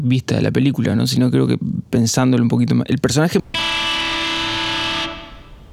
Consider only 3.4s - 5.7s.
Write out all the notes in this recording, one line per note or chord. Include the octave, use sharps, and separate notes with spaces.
D4 E4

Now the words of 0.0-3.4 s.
vista de la película, ¿no? sino creo que pensándolo un poquito más. El personaje